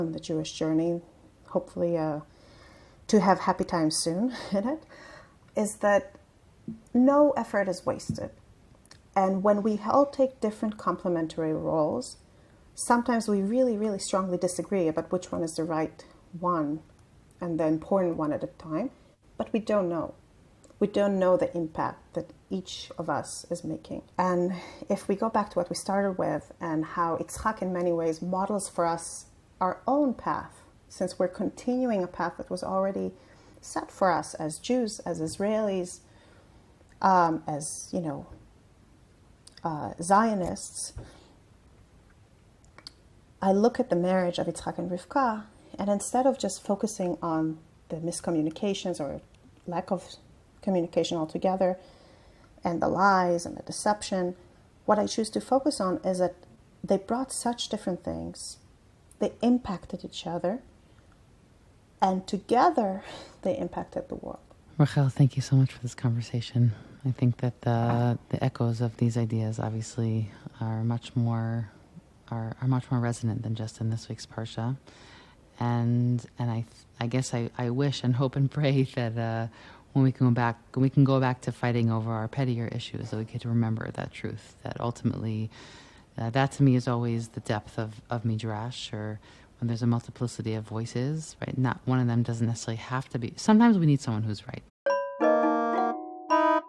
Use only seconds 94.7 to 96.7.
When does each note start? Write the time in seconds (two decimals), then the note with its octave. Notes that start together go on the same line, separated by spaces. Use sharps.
94.86 C#5 B5
95.21 A#3 D#4 B4 D#5
95.43 D#4
95.73 F4 F#4 F#5
96.30 D#4 E4 B5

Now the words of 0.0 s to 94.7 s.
and the Jewish journey, hopefully uh, to have happy times soon in it, is that no effort is wasted. And when we all take different complementary roles, sometimes we really, really strongly disagree about which one is the right one and the important one at a time, but we don't know. We don't know the impact that each of us is making. And if we go back to what we started with and how Itzhak in many ways models for us our own path, since we're continuing a path that was already set for us as Jews, as Israelis, um, as, you know, uh, Zionists, I look at the marriage of Yitzhak and Rivka, and instead of just focusing on the miscommunications or lack of communication altogether, and the lies and the deception, what I choose to focus on is that they brought such different things, they impacted each other, and together they impacted the world. Rachel, thank you so much for this conversation. I think that the the echoes of these ideas obviously are much more are, are much more resonant than just in this week's parsha, and and I I guess I, I wish and hope and pray that uh, when we can go back we can go back to fighting over our pettier issues that we get to remember that truth that ultimately uh, that to me is always the depth of of midrash or when there's a multiplicity of voices, right? Not one of them doesn't necessarily have to be. Sometimes we need someone who's right.